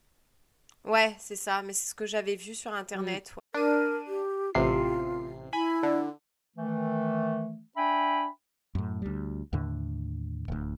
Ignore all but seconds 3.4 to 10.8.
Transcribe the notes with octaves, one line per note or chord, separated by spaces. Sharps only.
D4 A#4 D#7
G4
A1 C3 F4 C7
E4 G#5 B5
D3
D#3 E3 A3
D4 E5 G5 G#5 B5
F#2 A2
D2 G3
D#2 A2 D3
D1 D2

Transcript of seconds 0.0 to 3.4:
Ouais, c'est ça, mais c'est ce que j'avais vu sur internet, Mm.